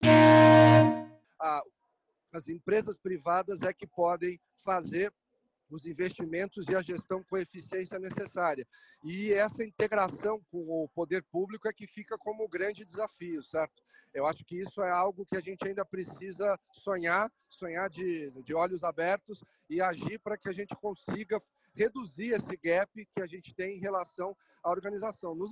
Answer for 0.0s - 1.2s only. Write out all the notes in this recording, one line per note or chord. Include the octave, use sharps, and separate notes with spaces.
A#2 D#4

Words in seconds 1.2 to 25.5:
a, as empresas privadas é que podem fazer os investimentos e a gestão com eficiência necessária. E essa integração com o poder público é que fica como o grande desafio, certo? Eu acho que isso é algo que a gente ainda precisa sonhar, sonhar de, de olhos abertos e agir para que a gente consiga reduzir esse gap que a gente tem em relação à organização. Nos